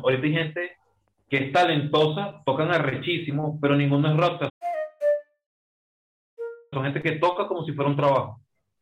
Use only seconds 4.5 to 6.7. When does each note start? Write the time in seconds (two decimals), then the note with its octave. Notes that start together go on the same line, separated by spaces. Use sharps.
4.62 F5
4.74 D#5
5.01 D5
6.38 A#4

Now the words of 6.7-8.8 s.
Son gente que toca como si fuera un trabajo.